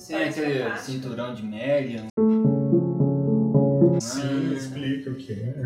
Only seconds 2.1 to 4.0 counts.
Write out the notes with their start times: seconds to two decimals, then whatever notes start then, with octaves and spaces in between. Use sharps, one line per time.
2.17 A3
2.44 C#3
2.72 F3
3.00 C#3
3.27 A3
3.54 C#3
3.81 F3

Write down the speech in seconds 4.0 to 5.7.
Sim, explica o que é.